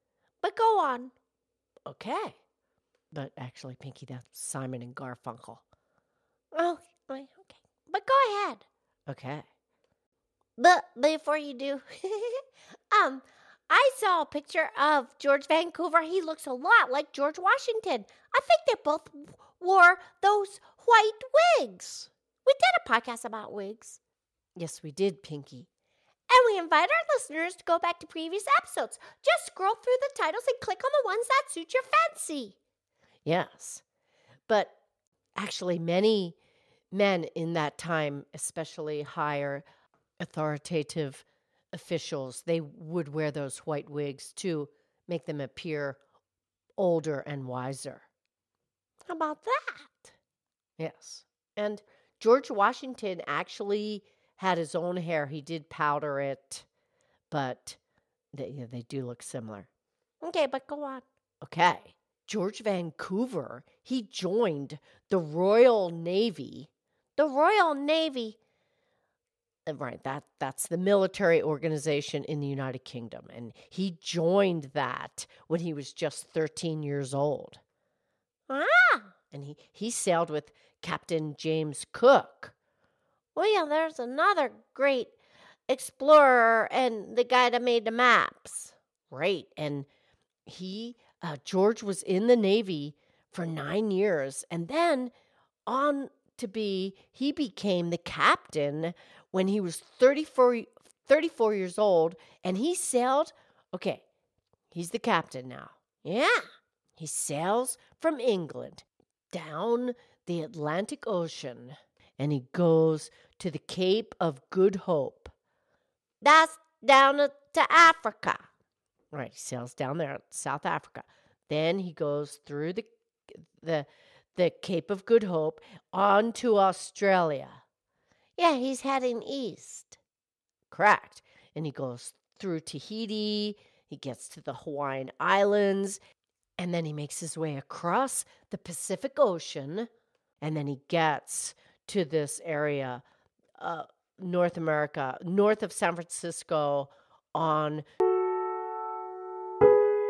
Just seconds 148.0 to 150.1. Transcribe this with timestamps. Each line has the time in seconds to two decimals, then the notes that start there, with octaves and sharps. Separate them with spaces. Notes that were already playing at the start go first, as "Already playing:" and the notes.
Already playing: F#4 A4
149.61 G#4 B4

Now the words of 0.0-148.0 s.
But go on. Okay. But actually, Pinky, that's Simon and Garfunkel. Oh, okay. But go ahead. Okay. But before you do, um, I saw a picture of George Vancouver. He looks a lot like George Washington. I think they both wore those white wigs. We did a podcast about wigs. Yes, we did, Pinky. And we invite our listeners to go back to previous episodes. Just scroll through the titles and click on the ones that suit your fancy. Yes. But actually, many men in that time, especially higher authoritative officials, they would wear those white wigs to make them appear older and wiser. How about that? Yes. And George Washington actually had his own hair. He did powder it, but they, yeah, they do look similar. Okay, but go on. Okay. George Vancouver, he joined the Royal Navy. The Royal Navy. uh, Right, that that's the military organization in the United Kingdom and he joined that when he was just 13 years old. Ah, and he he sailed with Captain James Cook. Well, yeah, there's another great explorer and the guy that made the maps. Right. And he, uh, George was in the Navy for nine years and then on to be, he became the captain when he was 34, 34 years old and he sailed. Okay. He's the captain now. Yeah. He sails from England down the Atlantic Ocean and he goes to the Cape of Good Hope. That's down to Africa. Right, he sails down there, South Africa. Then he goes through the the the Cape of Good Hope on to Australia. Yeah, he's heading east. Correct. And he goes through Tahiti, he gets to the Hawaiian Islands, and then he makes his way across the Pacific Ocean, and then he gets to this area, uh, North America, north of San Francisco, on